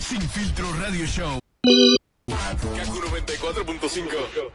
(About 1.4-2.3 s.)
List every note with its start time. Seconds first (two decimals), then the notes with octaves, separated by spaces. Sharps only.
1.64 B3
1.67 B4
1.70 G4